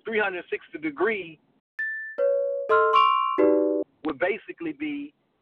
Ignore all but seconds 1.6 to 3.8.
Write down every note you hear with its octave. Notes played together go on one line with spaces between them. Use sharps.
A6
B4 C#5
A4 D#5 C6 E6 F6
C6 C#6 E6 D7 F7
D#4 F#4 G4 B4 D5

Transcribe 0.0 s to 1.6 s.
360 degree